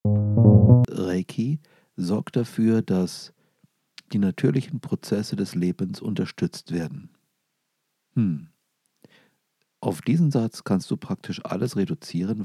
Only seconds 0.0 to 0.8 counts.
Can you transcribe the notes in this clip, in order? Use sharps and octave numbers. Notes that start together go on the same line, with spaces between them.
G#2
A#2
G#2
F#2
B2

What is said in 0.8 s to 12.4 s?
Reiki sorgt dafür, dass die natürlichen Prozesse des Lebens unterstützt werden. Hm. Auf diesen Satz kannst du praktisch alles reduzieren,